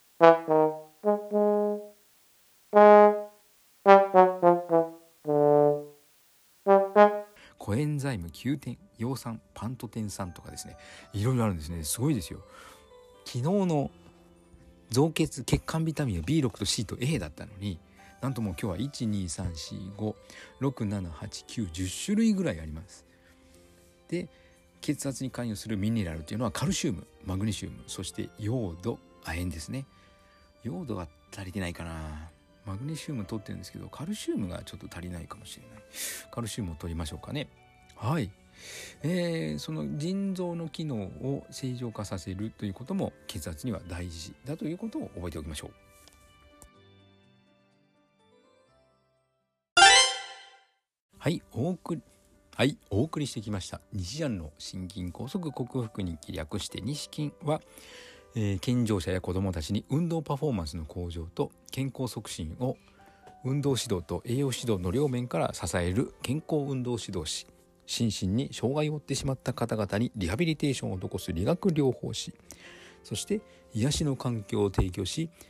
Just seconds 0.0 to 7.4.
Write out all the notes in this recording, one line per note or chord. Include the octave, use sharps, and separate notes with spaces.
E3
D#3
G#3
G#3
G#3
G3
F#3
F3
E3
D3
G3
G#3